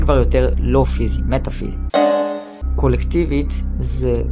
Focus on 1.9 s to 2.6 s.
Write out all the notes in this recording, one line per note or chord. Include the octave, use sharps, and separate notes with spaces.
G#3 D4 D#5 F#5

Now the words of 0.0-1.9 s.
כבר יותר לא פיזי, מטאפיזי.